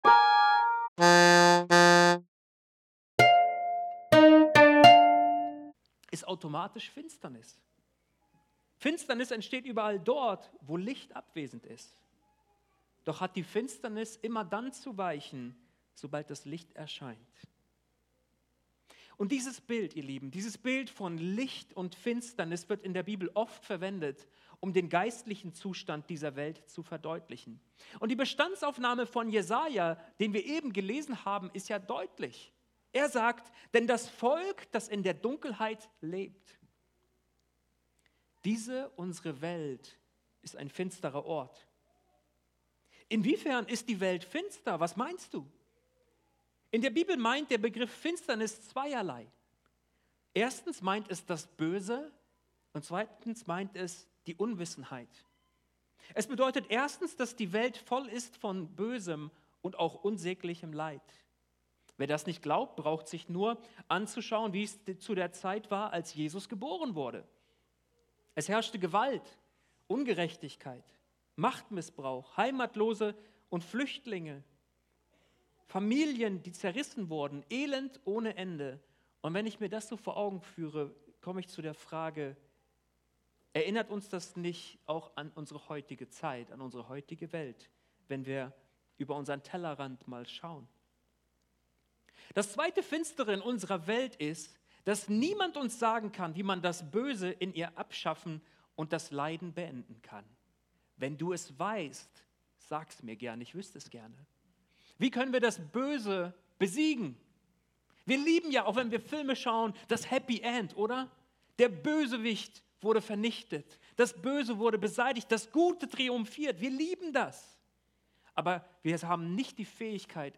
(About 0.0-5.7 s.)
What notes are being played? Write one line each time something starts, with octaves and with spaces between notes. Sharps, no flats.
A#4 G#5 D6
F3
F3
F5
D#4
D4
F5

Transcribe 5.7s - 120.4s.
ist automatisch Finsternis. Finsternis entsteht überall dort, wo Licht abwesend ist. Doch hat die Finsternis immer dann zu weichen, sobald das Licht erscheint. Und dieses Bild, ihr Lieben, dieses Bild von Licht und Finsternis wird in der Bibel oft verwendet, um den geistlichen Zustand dieser Welt zu verdeutlichen. Und die Bestandsaufnahme von Jesaja, den wir eben gelesen haben, ist ja deutlich. Er sagt, denn das Volk, das in der Dunkelheit lebt, diese unsere Welt ist ein finsterer Ort. Inwiefern ist die Welt finster? Was meinst du? In der Bibel meint der Begriff Finsternis zweierlei. Erstens meint es das Böse und zweitens meint es die Unwissenheit. Es bedeutet erstens, dass die Welt voll ist von Bösem und auch unsäglichem Leid. Wer das nicht glaubt, braucht sich nur anzuschauen, wie es zu der Zeit war, als Jesus geboren wurde. Es herrschte Gewalt, Ungerechtigkeit, Machtmissbrauch, Heimatlose und Flüchtlinge, Familien, die zerrissen wurden, Elend ohne Ende. Und wenn ich mir das so vor Augen führe, komme ich zu der Frage, Erinnert uns das nicht auch an unsere heutige Zeit, an unsere heutige Welt, wenn wir über unseren Tellerrand mal schauen? Das zweite Finstere in unserer Welt ist, dass niemand uns sagen kann, wie man das Böse in ihr abschaffen und das Leiden beenden kann. Wenn du es weißt, sag es mir gerne, ich wüsste es gerne. Wie können wir das Böse besiegen? Wir lieben ja, auch wenn wir Filme schauen, das Happy End, oder? Der Bösewicht wurde vernichtet, das Böse wurde beseitigt, das Gute triumphiert. Wir lieben das. Aber wir haben nicht die Fähigkeit,